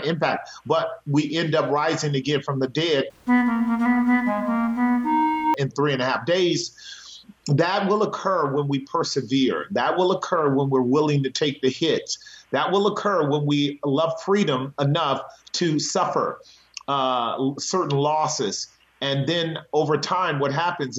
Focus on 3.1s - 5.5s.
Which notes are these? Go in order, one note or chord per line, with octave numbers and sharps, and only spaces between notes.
B3
A#3
A#3
A#3
B3
B3
G#3
A#3
B3
D#4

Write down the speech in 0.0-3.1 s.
impact, but we end up rising again from the dead